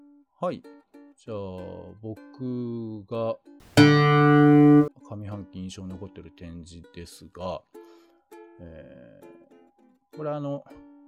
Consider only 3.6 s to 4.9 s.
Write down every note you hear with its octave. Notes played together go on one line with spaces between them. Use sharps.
D3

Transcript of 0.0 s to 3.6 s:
はい。じゃあ、僕が